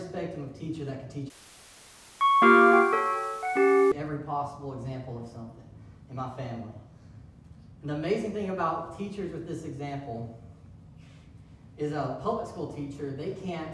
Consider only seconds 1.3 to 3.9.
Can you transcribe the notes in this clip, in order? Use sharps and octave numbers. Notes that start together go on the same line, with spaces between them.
C#6
A#3 F4 G4 F5 D6 F6
F#4 G5
A4 C#5
F#5 C#7
C#4 G4